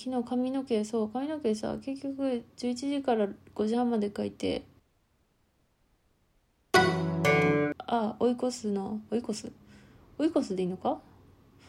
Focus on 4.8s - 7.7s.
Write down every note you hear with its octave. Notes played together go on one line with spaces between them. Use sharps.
F#2 E3 F#4 F#5 B5
D3